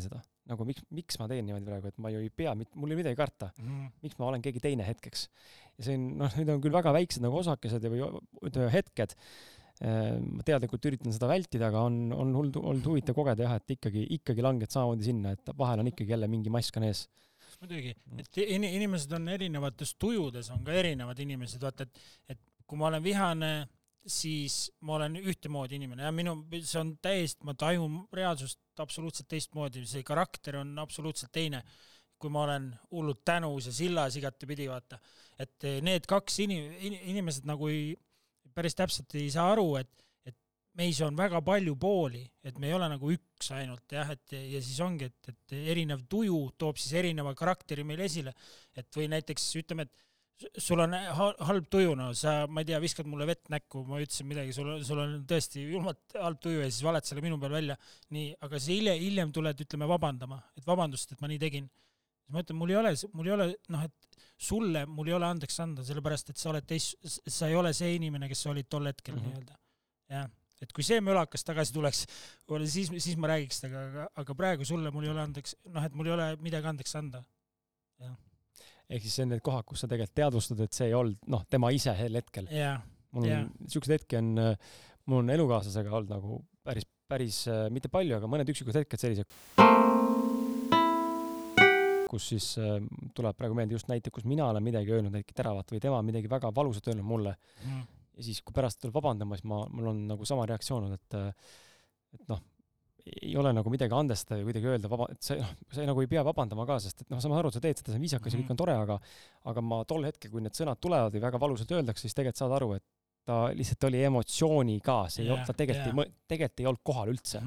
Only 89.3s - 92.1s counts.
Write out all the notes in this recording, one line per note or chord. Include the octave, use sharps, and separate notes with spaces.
A3 A#3 C4
E4
G4 F#5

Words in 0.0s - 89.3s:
seda. nagu miks, miks ma teen niimoodi praegu, et ma ju ei pea, mul ei midagi karta. miks ma olen keegi teine hetkeks. ja see on, noh, need on küll väga väiksed nagu osakesed või ütleme, hetked. Ma teadlikult üritan seda vältida, aga on, on hull, olnud huvitav kogeda jah, et ikkagi, ikkagi langed samamoodi sinna, et vahel on ikkagi jälle mingi mask on ees muidugi, et in, inimesed on erinevates tujudes, on ka erinevad inimesed, vaata, et, et kui ma olen vihane, siis ma olen ühtemoodi inimene ja minu, see on täiesti, ma tajun reaalsust absoluutselt teistmoodi, see karakter on absoluutselt teine. kui ma olen hullult tänus ja sillas igatepidi, vaata. et need kaks inim-, inimesed nagu ei, päris täpselt ei saa aru, et, et meis on väga palju pooli, et me ei ole nagu üks ainult jah, et ja siis ongi, et, et erinev tuju toob siis erineva karakteri meil esile. et või näiteks ütleme, et sul on halb tuju, no sa, ma ei tea, viskad mulle vett näkku, ma ütlesin midagi, sul, sul on tõesti julmalt halb tuju ja siis valed selle minu peal välja. nii, aga sa hiljem, hiljem tuled, ütleme, vabandama, et vabandust, et ma nii tegin. siis ma ütlen, mul ei ole, mul ei ole, noh, et sulle mul ei ole andeks anda, sellepärast et sa oled teist, sa ei ole see inimene, kes sa olid tol hetkel mm -hmm. nii-öelda. jah, et kui see mölakas tagasi tuleks, siis, siis ma räägiks temaga, aga, aga praegu sulle mul ei ole andeks, noh, et mul ei ole midagi andeks anda. jah ehk siis see on need kohad, kus sa tegelikult teadvustad, et see ei olnud, noh, tema ise sel hetkel mul on niisuguseid hetki on, mul on elukaaslasega olnud nagu päris, päris äh, mitte palju, aga mõned üksikud hetked sellised,